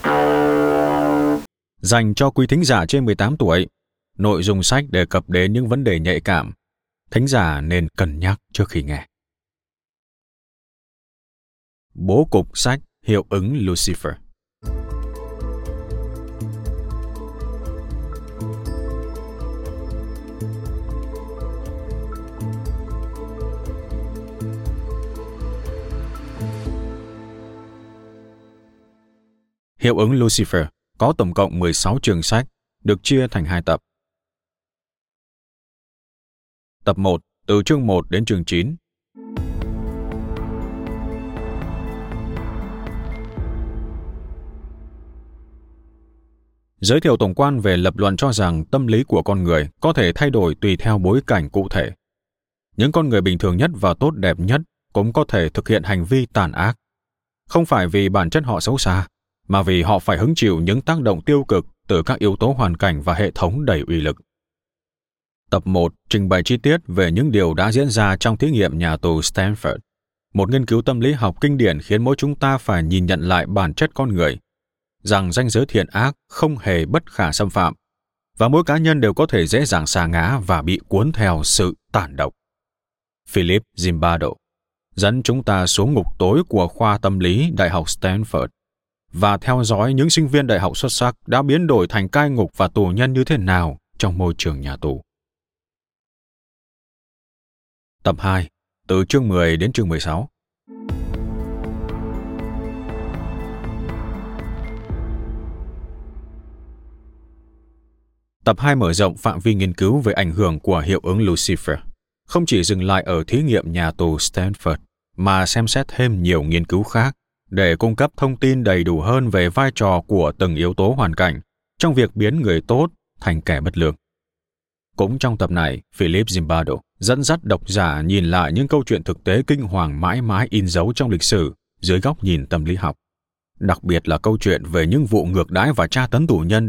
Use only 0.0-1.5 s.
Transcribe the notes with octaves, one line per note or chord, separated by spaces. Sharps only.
D2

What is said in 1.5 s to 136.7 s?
Dành cho quý thính giả trên 18 tuổi, nội dung sách đề cập đến những vấn đề nhạy cảm. Thính giả nên cân nhắc trước khi nghe. Bố cục sách Hiệu ứng Lucifer Hiệu ứng Lucifer có tổng cộng 16 chương sách, được chia thành hai tập. Tập 1, từ chương 1 đến chương 9. Giới thiệu tổng quan về lập luận cho rằng tâm lý của con người có thể thay đổi tùy theo bối cảnh cụ thể. Những con người bình thường nhất và tốt đẹp nhất cũng có thể thực hiện hành vi tàn ác. Không phải vì bản chất họ xấu xa, mà vì họ phải hứng chịu những tác động tiêu cực từ các yếu tố hoàn cảnh và hệ thống đầy uy lực. Tập 1 trình bày chi tiết về những điều đã diễn ra trong thí nghiệm nhà tù Stanford, một nghiên cứu tâm lý học kinh điển khiến mỗi chúng ta phải nhìn nhận lại bản chất con người, rằng danh giới thiện ác không hề bất khả xâm phạm, và mỗi cá nhân đều có thể dễ dàng xa ngã và bị cuốn theo sự tàn độc. Philip Zimbardo dẫn chúng ta xuống ngục tối của khoa tâm lý Đại học Stanford và theo dõi những sinh viên đại học xuất sắc đã biến đổi thành cai ngục và tù nhân như thế nào trong môi trường nhà tù. Tập 2, từ chương 10 đến chương 16. Tập 2 mở rộng phạm vi nghiên cứu về ảnh hưởng của hiệu ứng Lucifer, không chỉ dừng lại ở thí nghiệm nhà tù Stanford, mà xem xét thêm nhiều nghiên cứu khác để cung cấp thông tin đầy đủ hơn về vai trò của từng yếu tố hoàn cảnh trong việc biến người tốt thành kẻ bất lương. Cũng trong tập này, Philip Zimbardo dẫn dắt độc giả nhìn lại những câu chuyện thực tế kinh hoàng mãi mãi in dấu trong lịch sử dưới góc nhìn tâm lý học. Đặc biệt là câu chuyện về những vụ ngược đãi và tra tấn tù nhân